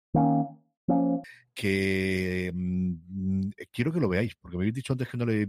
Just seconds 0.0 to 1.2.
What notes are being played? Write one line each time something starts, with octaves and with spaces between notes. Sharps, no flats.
D#3 A#3 C#4
F3 A#3 C#4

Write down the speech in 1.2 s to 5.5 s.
que mm, quiero que lo veáis, porque me habéis dicho antes que no lo habéis